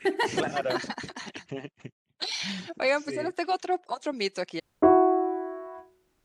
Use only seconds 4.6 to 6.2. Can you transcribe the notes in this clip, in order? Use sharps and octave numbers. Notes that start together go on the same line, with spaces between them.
E4 F#4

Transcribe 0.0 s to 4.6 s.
Claro. Oigan, pues yo les tengo otro, otro mito aquí.